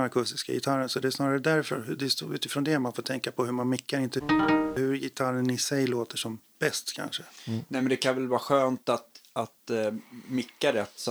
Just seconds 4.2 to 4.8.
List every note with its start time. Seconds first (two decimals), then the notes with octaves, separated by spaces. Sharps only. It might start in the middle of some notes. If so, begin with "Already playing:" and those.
Already playing: D3
4.29 D#4
4.39 G3 A#3
4.48 D#4